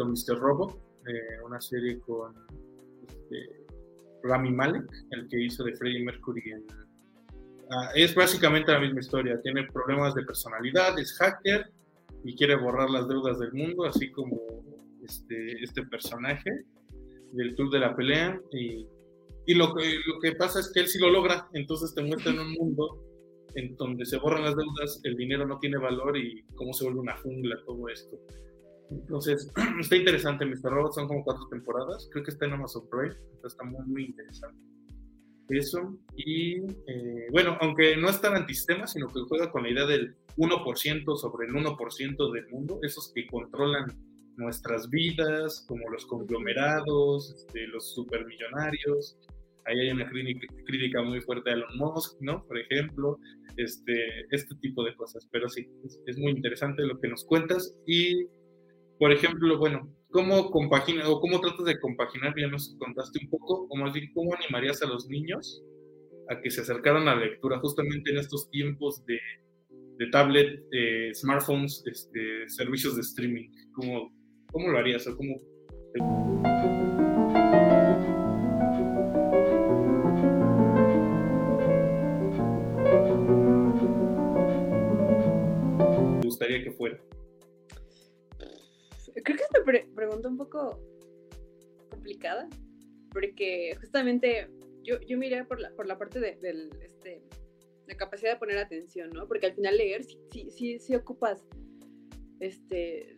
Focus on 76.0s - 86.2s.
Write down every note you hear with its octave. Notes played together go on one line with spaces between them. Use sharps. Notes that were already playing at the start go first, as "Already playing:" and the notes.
Already playing: E3 A3 A#3 F#5
A2
G3
B3 F5
F#3
F#3
D#4
A3
E4 F5
F3 D#5
C#4 E5
F#3
E4
A2
B3
B3 F#5
F#3
F#3 D5
D#4 D5
G3 C#5
E4
B2
C4
F3
C#4
A#2
A3
A3 C5
D#4
E3
C4
A3 C#5
C5
E3 C#5
E3
D4
G3
A#2
A#2
A#3 C5
C#5
F#3 D5
B2
B2
B3
A#3
F#3
F#3
D4
F3 C#5
C#4
A2 C#5
G#3
D5
A3 C#5
E3
E3
C4
F3 D5
C3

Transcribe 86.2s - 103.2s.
gustaría que fuera? Creo que esta pre pregunta un poco complicada, porque justamente yo, yo miré por la, por la parte de, este, la capacidad de poner atención, ¿no? Porque al final leer sí, sí, sí, ocupas este,